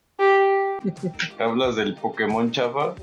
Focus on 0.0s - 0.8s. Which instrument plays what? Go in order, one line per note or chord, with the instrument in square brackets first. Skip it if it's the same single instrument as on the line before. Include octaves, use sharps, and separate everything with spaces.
[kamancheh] G4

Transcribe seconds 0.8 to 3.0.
¿Hablas del Pokémon chafa?